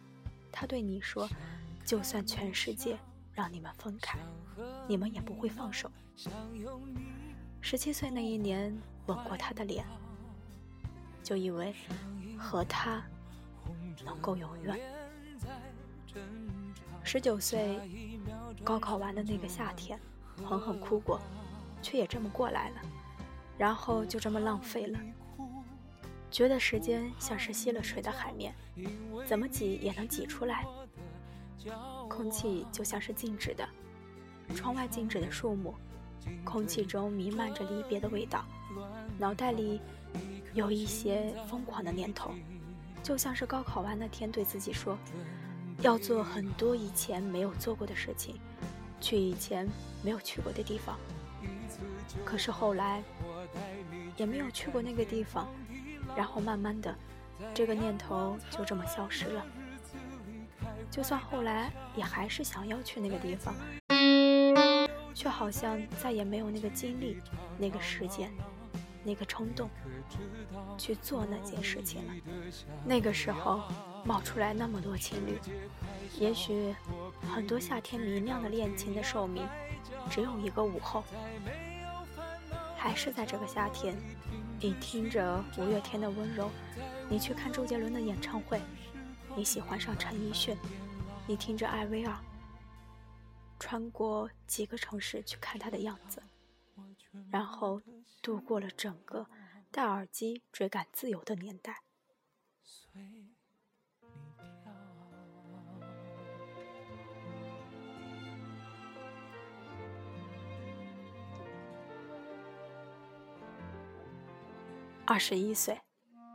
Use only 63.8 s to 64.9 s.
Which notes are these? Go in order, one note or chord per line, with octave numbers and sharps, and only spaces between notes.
C#4
D4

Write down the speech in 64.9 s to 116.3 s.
却好像再也没有那个精力、那个时间、那个冲动去做那件事情了。那个时候冒出来那么多情侣，也许很多夏天明亮的恋情的寿命只有一个午后。还是在这个夏天，你听着五月天的温柔，你去看周杰伦的演唱会，你喜欢上陈奕迅，你听着艾薇儿。穿过几个城市去看他的样子，然后度过了整个戴耳机追赶自由的年代。二十一岁，